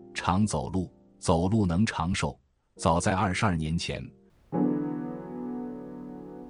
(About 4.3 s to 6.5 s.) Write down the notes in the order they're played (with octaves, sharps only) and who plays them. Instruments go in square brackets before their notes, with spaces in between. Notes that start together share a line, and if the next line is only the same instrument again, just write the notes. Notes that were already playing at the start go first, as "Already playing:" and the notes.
[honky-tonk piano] D3 E3 F#3 B3 D4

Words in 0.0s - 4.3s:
常走路，走路能长寿。早在二十二年前，